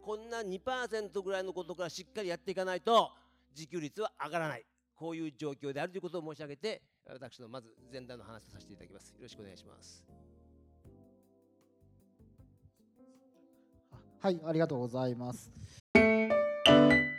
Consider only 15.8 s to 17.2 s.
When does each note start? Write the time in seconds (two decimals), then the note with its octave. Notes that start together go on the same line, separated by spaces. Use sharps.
15.95 A3 C#7
16.30 D5
16.66 D3 B3 D5 E5 F#7
16.91 B6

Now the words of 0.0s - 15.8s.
こんな2%ぐらいのことからしっかりやっていかないと 自給率は上がらない。こういう状況であるということを申し上げて私のまず前段の話をさせていただきます。よろしくお願いします。はい、ありがとうございます。